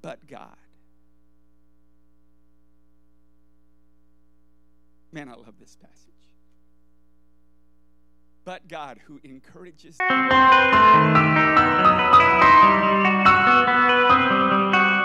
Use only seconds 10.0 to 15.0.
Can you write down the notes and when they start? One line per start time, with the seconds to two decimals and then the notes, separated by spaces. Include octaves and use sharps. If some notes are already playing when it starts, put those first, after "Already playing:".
Already playing: F#4
10.10 C4
10.31 C4 C6
10.52 B4
10.72 A3 C6
10.94 D#3
11.15 G4 E6
11.36 D#4
11.57 B3 E6
11.79 F#3
11.85 D#6
11.99 B4
12.13 D#6
12.20 E4
12.41 D#4 C6
12.63 G3
12.83 G3
13.05 F#4
13.25 F#4 E6
13.47 B3
13.68 B3
13.89 B4
14.10 C4 D#6
14.31 G3
14.52 G3
14.73 F#4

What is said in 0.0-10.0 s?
but God. Man, I love this passage but God who encourages